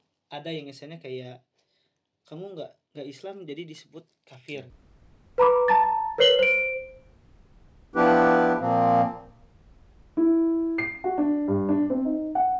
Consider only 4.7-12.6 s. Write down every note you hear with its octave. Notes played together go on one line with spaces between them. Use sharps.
B4 A#5 B5 D6
A5 A#5 A6
A#4 B4 C#5 C7 F#7 G7
C5 D7
F3 B3 D4 E4 G4 B4
A#2 F3 A#3 C4
E4
C7
F#4
D4
G2
D4
C4
D#4
F#5